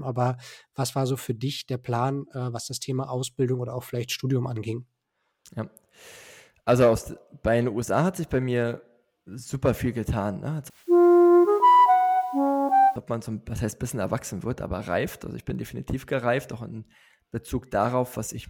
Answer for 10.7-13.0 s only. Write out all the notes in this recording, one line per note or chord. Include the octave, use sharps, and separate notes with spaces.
F4
G#4
B5
F#5
C#4
G5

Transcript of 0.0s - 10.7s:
aber was war so für dich der Plan, äh, was das Thema Ausbildung oder auch vielleicht Studium anging? Ja. Also aus, bei den USA hat sich bei mir super viel getan, ne? als